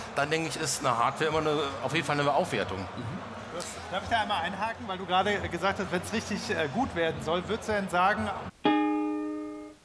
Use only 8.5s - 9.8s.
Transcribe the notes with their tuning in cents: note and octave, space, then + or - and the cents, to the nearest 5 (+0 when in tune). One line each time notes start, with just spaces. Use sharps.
D#4 -40 G#4 +0